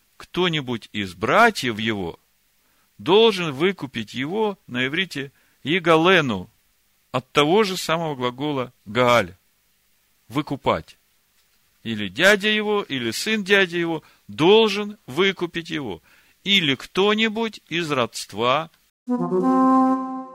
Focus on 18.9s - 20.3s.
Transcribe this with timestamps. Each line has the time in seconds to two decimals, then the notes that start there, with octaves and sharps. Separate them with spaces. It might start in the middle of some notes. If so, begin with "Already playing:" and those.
19.08 B3
19.19 F3
19.30 F#3
19.41 C4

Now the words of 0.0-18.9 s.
кто-нибудь из братьев его должен выкупить его на иврите Игалену от того же самого глагола Гааль. Выкупать. Или дядя его, или сын дяди его должен выкупить его. Или кто-нибудь из родства